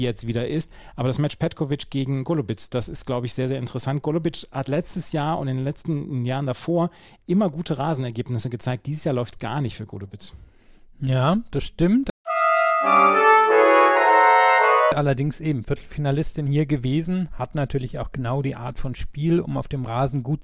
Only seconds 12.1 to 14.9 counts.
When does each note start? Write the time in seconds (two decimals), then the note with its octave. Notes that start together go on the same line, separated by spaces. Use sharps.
12.28 E5 F5 D#6
12.83 G3 C#4 D4 F5 D6 D#6
13.13 A4
13.49 E4 F#4 G#4 B4 C#5
13.96 A4 C5 E5 F#5 A#5 C6
14.59 A4 B4 C#5 D#5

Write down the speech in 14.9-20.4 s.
Allerdings eben Viertelfinalistin hier gewesen, hat natürlich auch genau die Art von Spiel, um auf dem Rasen gut